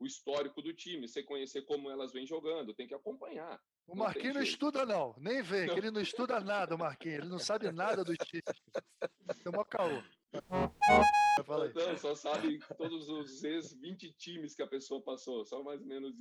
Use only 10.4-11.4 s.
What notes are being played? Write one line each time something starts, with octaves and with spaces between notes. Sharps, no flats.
D#2 C#3 F#3
G#5
D#2 D#3 G#3 F#5
G#5
G#5